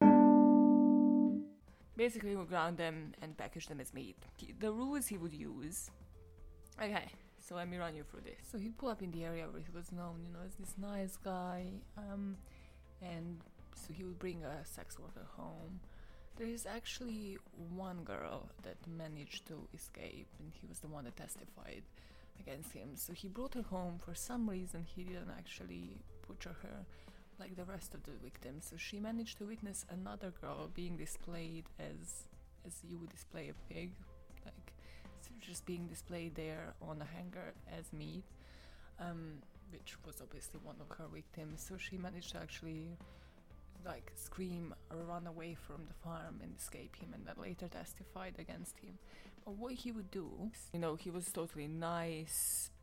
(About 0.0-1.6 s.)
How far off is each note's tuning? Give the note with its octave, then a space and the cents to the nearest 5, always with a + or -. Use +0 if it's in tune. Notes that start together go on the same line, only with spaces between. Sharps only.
G#3 +0 B3 +0 D4 +10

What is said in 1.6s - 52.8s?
basically would ground them and package them as meat. The rules he would use. Okay, so let me run you through this. So he'd pull up in the area where he was known, you know, as this nice guy, um, and so he would bring a sex worker home. There is actually one girl that managed to escape, and he was the one that testified against him. So he brought her home. For some reason, he didn't actually butcher her like the rest of the victims. So she managed to witness another girl being displayed as as you would display a pig, like just being displayed there on a hanger as meat, um, which was obviously one of her victims. So she managed to actually like scream or run away from the farm and escape him and then later testified against him. But what he would do, you know, he was totally nice.